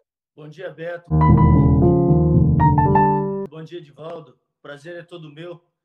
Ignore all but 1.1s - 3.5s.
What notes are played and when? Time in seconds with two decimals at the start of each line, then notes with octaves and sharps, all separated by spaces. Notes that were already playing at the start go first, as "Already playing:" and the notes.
Already playing: D#2
1.21 B5
1.29 E1
1.37 B5
1.55 C#3
1.82 F3
2.08 D#2
2.34 F1
2.60 D3 A#5
2.78 A5
2.85 G3
2.95 A5